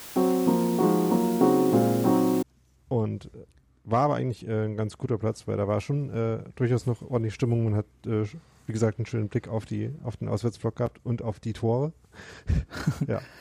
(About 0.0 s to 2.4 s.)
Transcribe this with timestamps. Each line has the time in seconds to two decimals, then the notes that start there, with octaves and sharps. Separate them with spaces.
0.16 F#3 C4 F#4
0.46 F3 A#3 F4
0.78 F3 G#3 D#4 F#4
1.10 F#3 A#3 F4
1.41 C#3 F#3 C4 D#4 F#4
1.72 A#2 G#3 C4 F4
2.04 F#3 C4 D#4 F#4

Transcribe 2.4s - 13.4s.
und war aber eigentlich äh, ein ganz guter Platz, weil da war schon äh, durchaus noch ordentlich Stimmung. Man hat, äh, wie gesagt, einen schönen Blick auf die auf den Auswärtsblock gehabt und auf die Tore. ja.